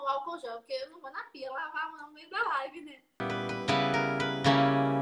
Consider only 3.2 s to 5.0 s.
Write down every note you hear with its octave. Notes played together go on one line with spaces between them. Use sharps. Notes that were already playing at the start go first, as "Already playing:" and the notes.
Already playing: A#2 G3 B3 C#4 E4 G4
B4
B4
C#3 G3 B3 E4 B4
A#4
B4
C#3 G3 A#3 C#4 E4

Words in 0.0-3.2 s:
o álcool gel, porque eu não vou na pia lavar a mão no meio da live, né?